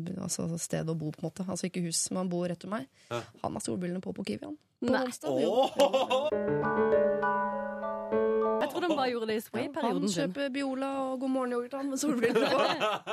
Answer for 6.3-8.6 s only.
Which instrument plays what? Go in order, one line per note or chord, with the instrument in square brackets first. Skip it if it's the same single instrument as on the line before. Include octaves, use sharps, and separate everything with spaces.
[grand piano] G#3 [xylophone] D5
[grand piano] D3
[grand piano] A3 [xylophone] G#5 B5 D6 F#6
[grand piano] A3
[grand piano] G#3 [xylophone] D5
[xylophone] G#5 B5 D6 F#6
C#5
E5 A5 D6
[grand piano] A3 [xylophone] C#5
[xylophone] E5 A5 D6